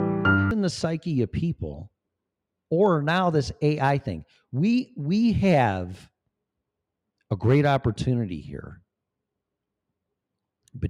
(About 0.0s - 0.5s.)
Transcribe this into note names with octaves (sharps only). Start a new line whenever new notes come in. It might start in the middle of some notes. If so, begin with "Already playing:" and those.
Already playing: A2 E3 G3
G2 F6